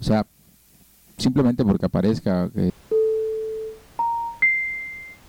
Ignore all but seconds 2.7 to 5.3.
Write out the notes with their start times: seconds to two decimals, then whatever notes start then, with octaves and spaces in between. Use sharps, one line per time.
2.91 A4
3.99 A#5
4.42 C7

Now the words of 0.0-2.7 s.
sea, simplemente porque aparezca que